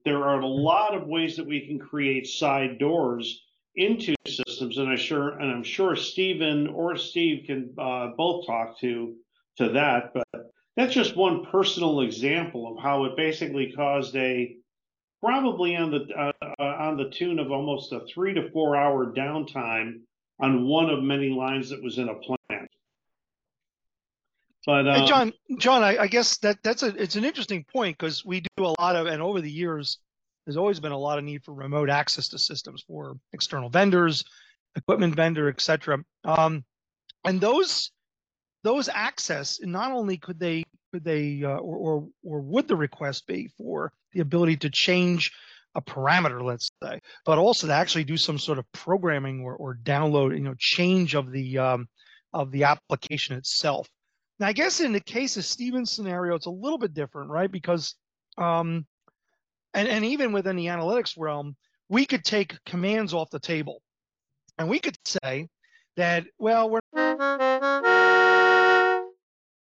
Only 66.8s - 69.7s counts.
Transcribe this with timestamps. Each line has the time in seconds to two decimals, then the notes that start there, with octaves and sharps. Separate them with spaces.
66.95 C4 D#4
67.18 C#4
67.39 C4
67.61 C#4
67.83 F#4 A#4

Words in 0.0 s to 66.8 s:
there are a lot of ways that we can create side doors into systems, and I sure and I'm sure Stephen or Steve can uh, both talk to to that. But that's just one personal example of how it basically caused a probably on the uh, uh, on the tune of almost a three to four hour downtime on one of many lines that was in a plant. But um, hey John, John, I, I guess that that's a it's an interesting point because we do a lot of and over the years there's always been a lot of need for remote access to systems for external vendors, equipment vendor, etc. Um, and those those access, not only could they could they uh, or, or or would the request be for the ability to change a parameter, let's say, but also to actually do some sort of programming or, or download, you know, change of the um, of the application itself. Now, I guess in the case of Stephen's scenario, it's a little bit different, right? Because um, and, and even within the analytics realm, we could take commands off the table. And we could say that, well, we're